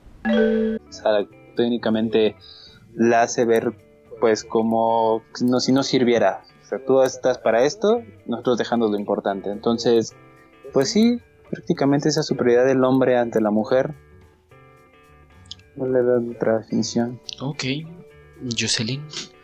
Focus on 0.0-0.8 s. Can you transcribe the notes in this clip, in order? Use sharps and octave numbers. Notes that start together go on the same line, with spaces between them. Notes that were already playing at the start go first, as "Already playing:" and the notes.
A3 A4 B4 D5